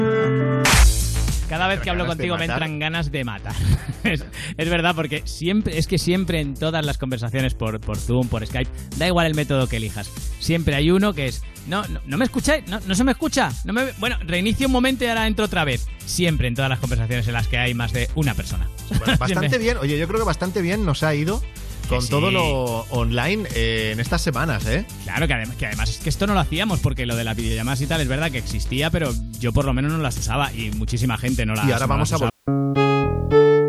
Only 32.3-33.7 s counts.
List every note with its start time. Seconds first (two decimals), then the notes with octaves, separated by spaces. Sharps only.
32.48 C#3
32.76 C#3 G#4
33.03 E1
33.31 D3 A4